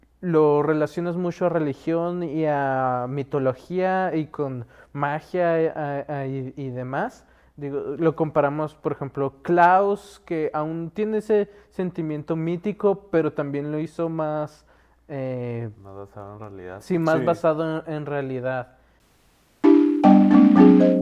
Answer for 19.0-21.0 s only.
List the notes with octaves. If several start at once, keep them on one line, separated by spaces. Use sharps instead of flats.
D4 E4 G4
G3 B3 D4 D#5 G5
G#3 A#3 C4 D4
F#3 C4 D4 F4 G#4
C5 D#5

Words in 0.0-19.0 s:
lo relacionas mucho a religión y a mitología y con magia eh, a- a- y, y demás. Digo, lo comparamos, por ejemplo, Klaus, que aún tiene ese sentimiento mítico, pero también lo hizo más, eh, No basado en realidad. sí, más Sí. basado en, en realidad.